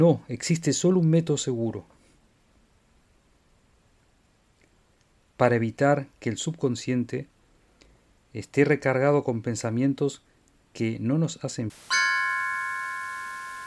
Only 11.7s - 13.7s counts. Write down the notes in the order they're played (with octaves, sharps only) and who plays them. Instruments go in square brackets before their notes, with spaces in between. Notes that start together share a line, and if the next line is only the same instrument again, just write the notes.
[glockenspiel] C6 F6 F#6 G#6 A6 C#7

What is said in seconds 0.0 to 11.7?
no, existe solo un método seguro para evitar que el subconsciente esté recargado con pensamientos que no nos hacen